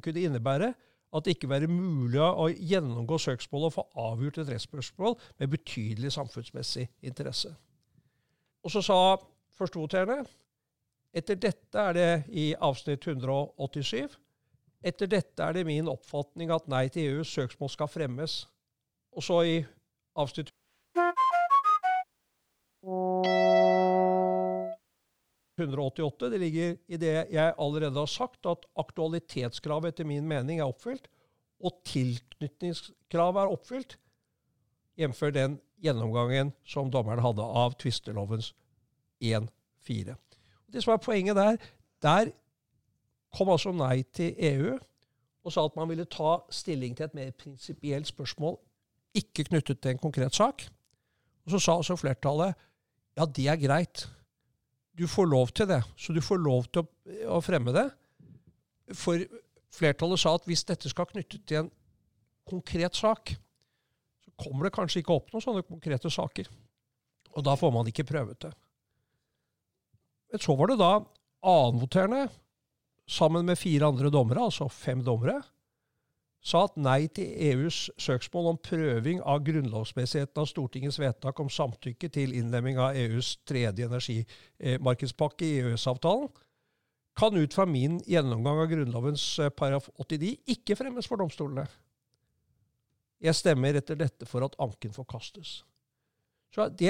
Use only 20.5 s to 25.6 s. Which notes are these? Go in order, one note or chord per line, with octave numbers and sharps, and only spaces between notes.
F4
C6
F5
C#6
D#6
F#5
F#3
E5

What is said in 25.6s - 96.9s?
188 det ligger i det jeg allerede har sagt, at aktualitetskravet etter min mening er oppfylt, og tilknytningskravet er oppfylt, jf. den gjennomgangen som dommeren hadde av tvistelovens 1-4. Det som er poenget der, der kom altså Nei til EU og sa at man ville ta stilling til et mer prinsipielt spørsmål, ikke knyttet til en konkret sak. Og Så sa altså flertallet ja, det er greit. Du får lov til det. Så du får lov til å, å fremme det. For flertallet sa at hvis dette skal knyttes til en konkret sak, så kommer det kanskje ikke opp noen sånne konkrete saker. Og da får man ikke prøvet det. Men så var det da annenvoterende, sammen med fire andre dommere, altså fem dommere, sa at nei til EUs søksmål om prøving av grunnlovsmessigheten av Stortingets vedtak om samtykke til innlemming av EUs tredje energimarkedspakke i EØS-avtalen, kan ut fra min gjennomgang av Grunnlovens eh, paragraf 89 ikke fremmes for domstolene. Jeg stemmer etter dette for at anken forkastes. Så Det